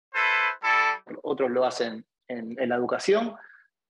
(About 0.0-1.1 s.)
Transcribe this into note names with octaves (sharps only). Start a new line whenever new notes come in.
E4 A4 B4 C5
G3 E4 A4